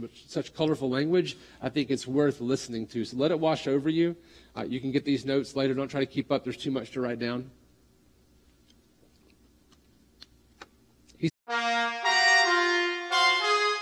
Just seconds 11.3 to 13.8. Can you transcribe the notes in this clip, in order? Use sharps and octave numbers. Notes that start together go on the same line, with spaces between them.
A#3
F#4 G4 F5 A#5
F4
F#4 C5 F5 C6
G#4